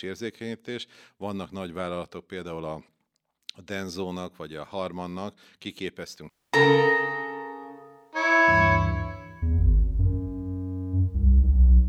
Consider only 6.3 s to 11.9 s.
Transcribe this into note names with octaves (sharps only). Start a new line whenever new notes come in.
C#3 A4 A#4 A#5
E4 C#5
D2 G2 E3
E2
G#1
F#2
C2
B1